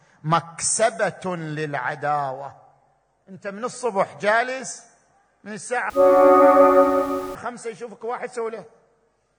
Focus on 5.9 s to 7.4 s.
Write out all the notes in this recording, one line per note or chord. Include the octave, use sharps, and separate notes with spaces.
C#4 D4 F#4 D#6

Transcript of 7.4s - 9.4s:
خمسة يشوفك واحد سوي له